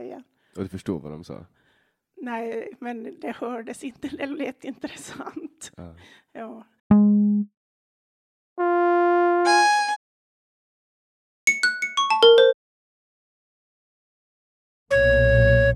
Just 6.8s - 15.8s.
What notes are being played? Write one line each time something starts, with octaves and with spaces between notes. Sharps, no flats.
G#3
F4
G#5
C#7
F#6
C#7
C#6
A5
A#4
C5
B1 A#2 C#5